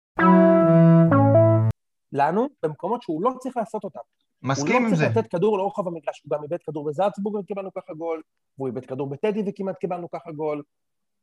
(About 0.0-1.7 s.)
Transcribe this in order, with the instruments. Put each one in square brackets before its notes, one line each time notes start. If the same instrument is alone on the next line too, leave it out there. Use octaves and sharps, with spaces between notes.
[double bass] F#3 [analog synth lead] E4
[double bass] E3
[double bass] A2 [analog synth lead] C#4
[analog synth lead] E4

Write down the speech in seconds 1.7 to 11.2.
לנו, במקומות שהוא לא צריך לעשות אותם. מסכים עם הוא זה. לא צריך לתת כדור לרוחב המגרש, הוא גם איבד כדור בזלצבורג וקיבלנו ככה גול, והוא איבד כדור בטדי וכמעט קיבלנו ככה גול,